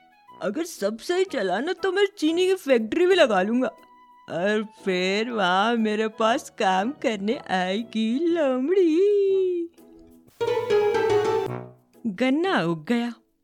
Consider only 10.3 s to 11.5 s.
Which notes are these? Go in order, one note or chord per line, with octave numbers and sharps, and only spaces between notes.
A#4
A4 B4
G#4 A#4
G4 A4
F#4 G#4
G4 A4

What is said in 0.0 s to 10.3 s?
अगर सब सही चला ना तो मैं चीनी की फैक्ट्री भी लगा लूँगा। और फिर वहाँ मेरे पास काम करने आएगी लोमड़ी।